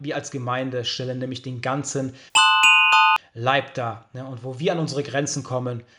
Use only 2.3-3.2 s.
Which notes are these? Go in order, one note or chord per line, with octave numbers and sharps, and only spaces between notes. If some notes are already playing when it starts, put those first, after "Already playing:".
A5 C6 D#6 F#6 E7 F#7
D#7 F7
A5 C6 D#6 F#6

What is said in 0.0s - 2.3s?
Wir als Gemeinde stellen nämlich den ganzen